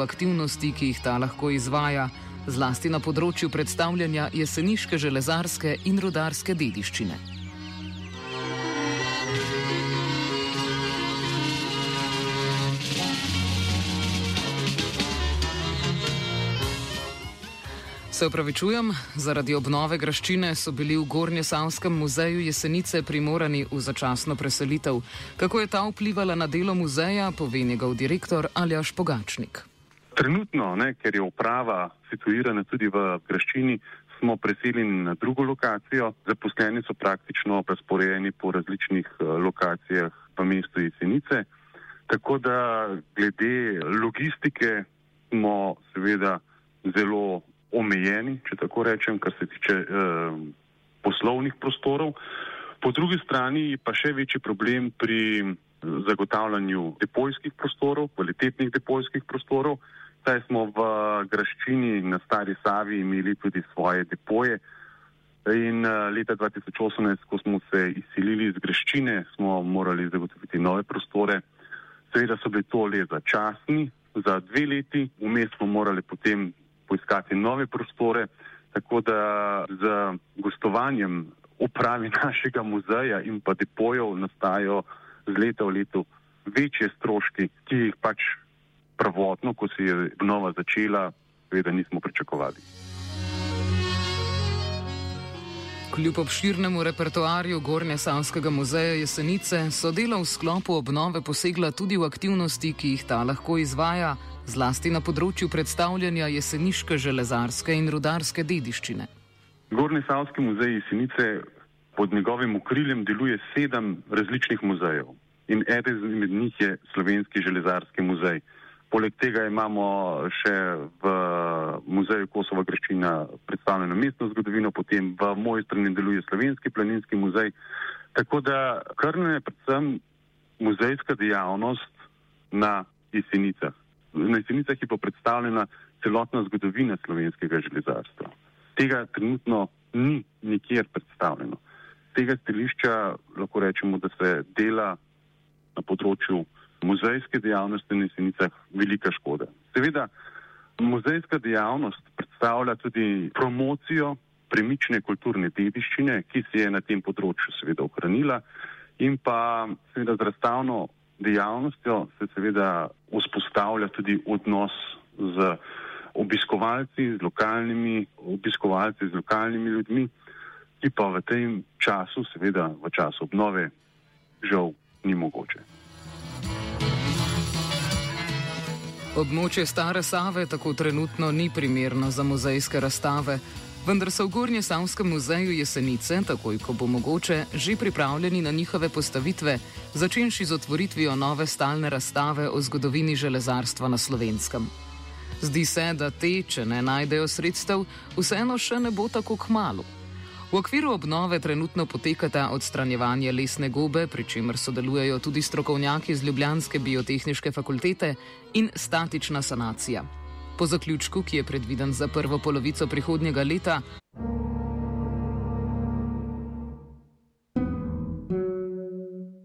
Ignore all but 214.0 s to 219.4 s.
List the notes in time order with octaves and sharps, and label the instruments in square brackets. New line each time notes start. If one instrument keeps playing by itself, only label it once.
[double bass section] C#2 G#2 D3 A#3
[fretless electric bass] E1 D#2 G#2 B3
F#3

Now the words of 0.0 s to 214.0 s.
aktivnosti, ki jih ta lahko izvaja, zlasti na področju predstavljanja jeseniške železarske in rudarske dediščine. Se upravičujem, zaradi obnove graščine so bili v Gornjesavskem muzeju Jesenice primorani v začasno preselitev. Kako je ta vplivala na delo muzeja, pove njegov direktor Aljaš Pogačnik. Trenutno, ne, ker je uprava situirana tudi v graščini, smo preseljeni na drugo lokacijo. Zaposleni so praktično razporejeni po različnih uh, lokacijah v mestu Jesenice. Tako da glede logistike smo seveda zelo omejeni, če tako rečem, kar se tiče eh, poslovnih prostorov. Po drugi strani pa še večji problem pri zagotavljanju depojskih prostorov, kvalitetnih depojskih prostorov. Saj smo v Graščini na Stari Savi imeli tudi svoje depoje in uh, leta 2018, ko smo se izselili iz Graščine, smo morali zagotoviti nove prostore. Seveda so bili to le začasni, za dve leti, vmes smo morali potem poiskati nove prostore, tako da z gostovanjem upravi našega muzeja in pa depojev nastajajo z leta v leto večje stroški, ki jih pač prvotno, ko se je nova začela, seveda nismo pričakovali. Kljub obširnemu repertoarju Gornje Savskega muzeja Jesenice so dela v sklopu obnove posegla tudi v aktivnosti, ki jih ta lahko izvaja, zlasti na področju predstavljanja jeseniške železarske in rudarske dediščine. Gornje Savski muzej Jesenice pod njegovim okriljem deluje sedem različnih muzejev in eden izmed njih je Slovenski železarski muzej. Poleg tega imamo še v muzeju Kosova Greščina predstavljeno mestno zgodovino, potem v moji strani deluje Slovenski planinski muzej. Tako da krne je predvsem muzejska dejavnost na jesenicah. Na jesenicah je pa predstavljena celotna zgodovina slovenskega železarstva. Tega trenutno ni nikjer predstavljeno. Z tega stališča lahko rečemo, da se dela na področju muzejske dejavnosti na jesenicah velika škoda. Seveda, muzejska dejavnost predstavlja tudi promocijo premične kulturne dediščine, ki se je na tem področju seveda ohranila in pa seveda z razstavno dejavnostjo se seveda vzpostavlja tudi odnos z obiskovalci, z lokalnimi obiskovalci, z lokalnimi ljudmi, ki pa v tem času, seveda v času obnove, žal ni mogoče. Območje Stare Save tako trenutno ni primerno za muzejske razstave, vendar so v Gornje Savskem muzeju Jesenice, takoj ko bo mogoče, že pripravljeni na njihove postavitve, začenši z otvoritvijo nove stalne razstave o zgodovini železarstva na slovenskem. Zdi se, da te, če ne najdejo sredstev, vseeno še ne bo tako k malu. V okviru obnove trenutno potekata odstranjevanje lesne gobe, pri čemer sodelujejo tudi strokovnjaki z Ljubljanske biotehniške fakultete in statična sanacija. Po zaključku, ki je predviden za prvo polovico prihodnjega leta,